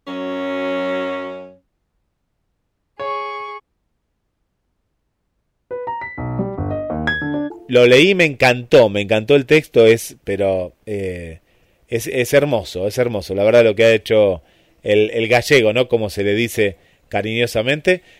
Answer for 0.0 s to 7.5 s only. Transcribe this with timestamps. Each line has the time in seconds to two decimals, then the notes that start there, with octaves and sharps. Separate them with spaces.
0.08 F#2 F#3 C#4
3.00 G#4 C#5 C#6
5.71 B4
5.87 A#5
6.01 B6
6.18 B1
6.39 G3
6.58 G1
6.71 D#5
6.90 D#2
7.07 G#6
7.21 D3
7.34 D4